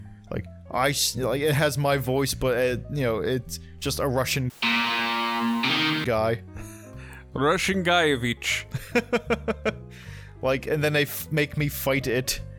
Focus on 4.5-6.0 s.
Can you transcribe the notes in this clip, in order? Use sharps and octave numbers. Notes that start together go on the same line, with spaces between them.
A#2
C3
D#3